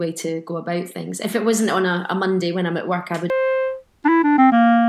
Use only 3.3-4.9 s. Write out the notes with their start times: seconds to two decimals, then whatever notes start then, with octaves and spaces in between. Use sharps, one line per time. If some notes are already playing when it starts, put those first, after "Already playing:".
Already playing: C5
4.05 D4
4.09 E4
4.23 D4
4.38 C4
4.52 A#3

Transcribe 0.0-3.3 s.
way to go about things. If it wasn't on a, a Monday when I'm at work, I would